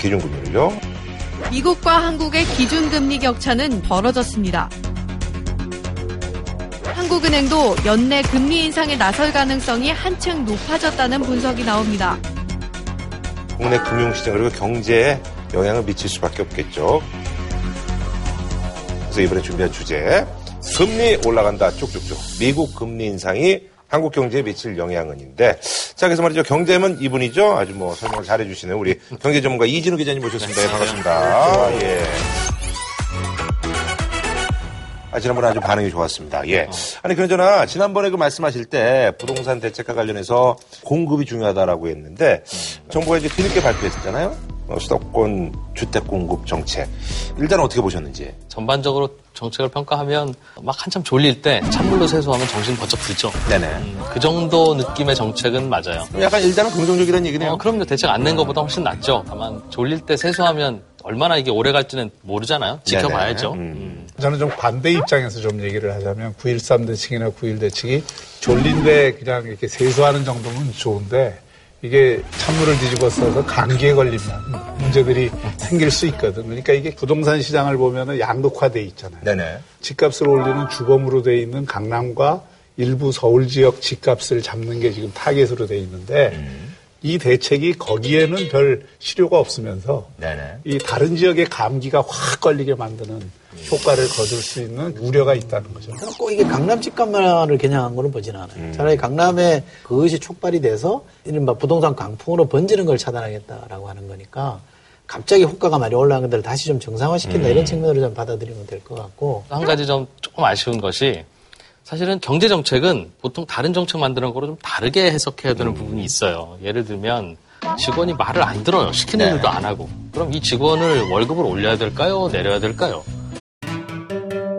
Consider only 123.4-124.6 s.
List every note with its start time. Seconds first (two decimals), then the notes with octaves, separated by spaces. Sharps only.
123.62 D3
123.67 E3
123.89 E3
124.10 G3
124.30 G3